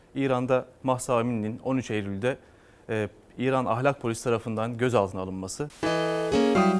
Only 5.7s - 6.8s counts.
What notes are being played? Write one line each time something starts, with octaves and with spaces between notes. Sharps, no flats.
E3 A4 D#5
A#3 C#4 G#4
F#3 G3 E4 F#4 G4 F5 G5 D#6